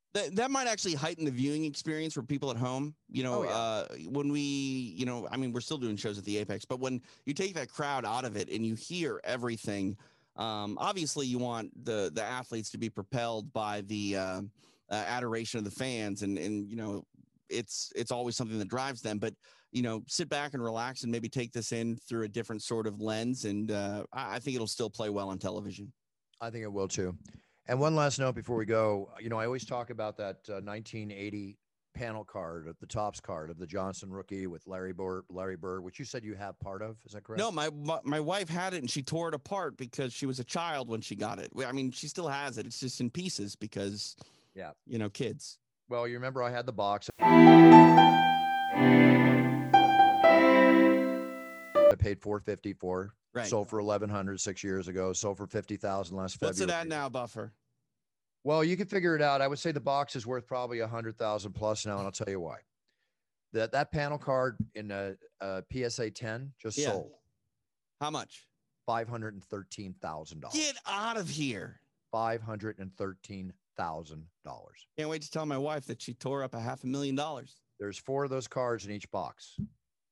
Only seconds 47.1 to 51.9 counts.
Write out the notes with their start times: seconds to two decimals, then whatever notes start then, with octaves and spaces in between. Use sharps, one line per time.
47.22 E3 B3 E4 G4 A5
47.46 G5
47.72 A5
47.97 G5
48.73 C3 E3 B3 D4
49.73 G5
49.99 G5
50.24 G3 C4 E4 E5
51.75 D5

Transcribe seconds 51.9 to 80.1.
I paid 450 for. Right. Sold for 1100 six years ago. Sold for 50,000 last February. What's it at now, Buffer? Well, you can figure it out. I would say the box is worth probably a hundred thousand plus now, and I'll tell you why. That that panel card in a, a PSA 10 just yeah. sold. How much? Five hundred and thirteen thousand dollars. Get out of here. Five hundred and thirteen thousand dollars. Can't wait to tell my wife that she tore up a half a million dollars. There's four of those cards in each box.